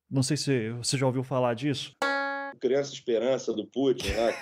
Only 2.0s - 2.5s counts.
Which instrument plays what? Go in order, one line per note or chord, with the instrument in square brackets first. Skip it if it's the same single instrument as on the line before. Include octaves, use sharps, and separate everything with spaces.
[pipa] C#4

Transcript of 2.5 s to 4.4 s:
Criança Esperança do Putin, né?